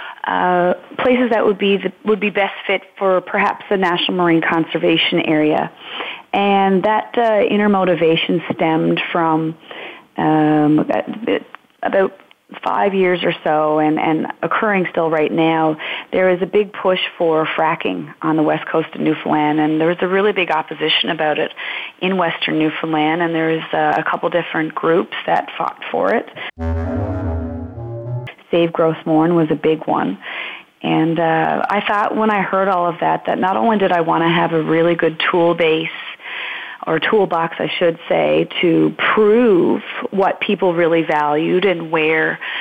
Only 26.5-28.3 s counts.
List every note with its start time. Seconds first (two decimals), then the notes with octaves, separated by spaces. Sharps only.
26.59 E2
26.75 E2
26.85 F#2
26.96 G#2
27.07 F#2
27.23 E2
27.71 A#2
28.04 B2